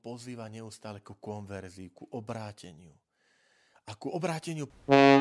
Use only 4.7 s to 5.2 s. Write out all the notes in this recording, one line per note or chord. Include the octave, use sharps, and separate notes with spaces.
C#3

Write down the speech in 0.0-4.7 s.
pozýva neustále ku konverzii, ku obráteniu. A ku obráteniu